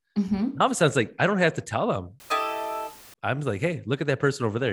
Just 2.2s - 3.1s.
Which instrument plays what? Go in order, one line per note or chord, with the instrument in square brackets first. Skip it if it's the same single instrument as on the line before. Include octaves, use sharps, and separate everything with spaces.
[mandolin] E4 G4 A4 D#5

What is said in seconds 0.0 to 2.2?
hmm all of a sudden it's like I don't have to tell them.